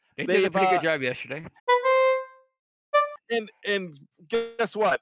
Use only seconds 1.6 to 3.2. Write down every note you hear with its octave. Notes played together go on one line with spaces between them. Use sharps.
B4
C5
D5